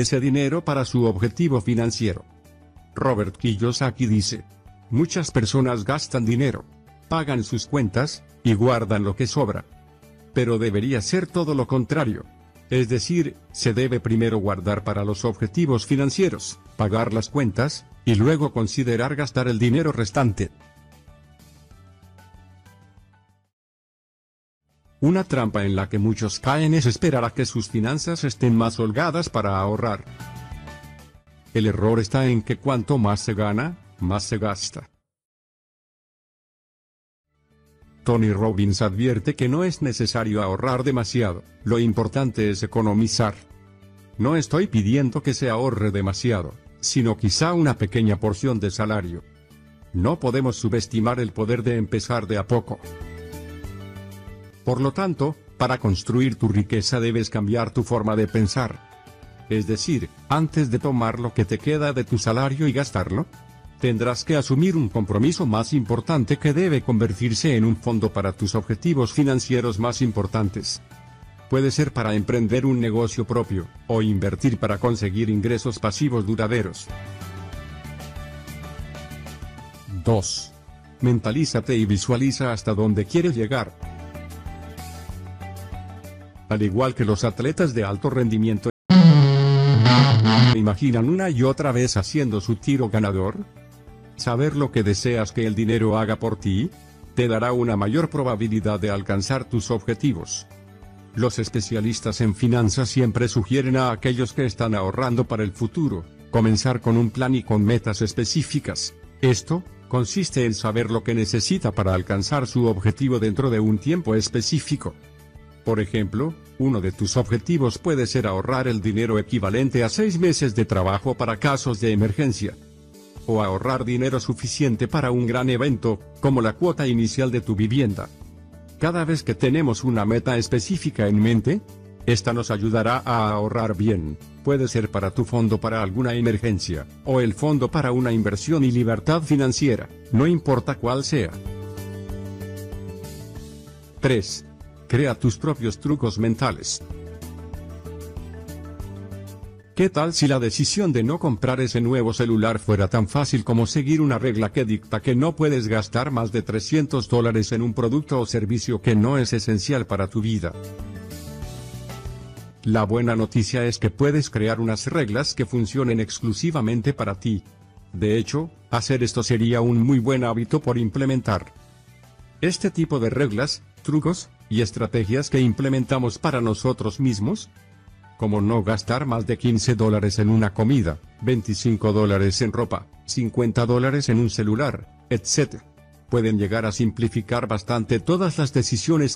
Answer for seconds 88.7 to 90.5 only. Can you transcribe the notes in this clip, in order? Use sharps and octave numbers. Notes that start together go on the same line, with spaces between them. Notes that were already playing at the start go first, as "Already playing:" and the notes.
F#3
E3
D3
C#3
A2
B2
C#3
A2
A2
B2